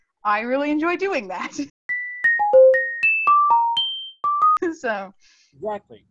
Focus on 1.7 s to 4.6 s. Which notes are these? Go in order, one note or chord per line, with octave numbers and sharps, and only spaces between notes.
B6
A#6
G#5
C5
A#6
E7
D6
A#5
G7
D6
D#6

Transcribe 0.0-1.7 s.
i really enjoy doing that.